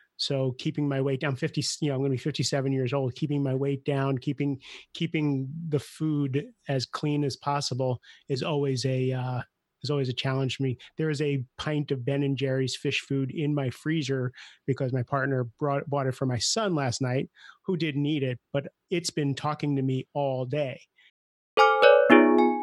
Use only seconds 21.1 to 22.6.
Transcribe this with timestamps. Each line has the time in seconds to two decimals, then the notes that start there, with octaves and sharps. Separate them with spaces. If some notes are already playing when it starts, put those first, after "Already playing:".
21.57 A4 C5 G#5 D6 F6
21.82 B4 C#5 D5
22.10 B3 D#4 F4 G#4
22.38 G#5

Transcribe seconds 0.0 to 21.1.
So keeping my weight down, 50, you know, I'm going to be 57 years old, keeping my weight down, keeping, keeping the food as clean as possible is always a, uh, is always a challenge for me. There is a pint of Ben and Jerry's Phish Food in my freezer because my partner brought bought it for my son last night, who didn't eat it, but it's been talking to me all day.